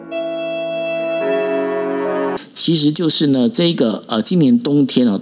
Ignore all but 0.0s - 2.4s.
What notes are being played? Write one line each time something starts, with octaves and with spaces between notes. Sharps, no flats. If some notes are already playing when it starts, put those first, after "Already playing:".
Already playing: E3 A#3 C#4
E5
C#3 F#3 C#4 E4
D#5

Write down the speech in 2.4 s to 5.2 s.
其实就是呢这个呃今年冬天哦。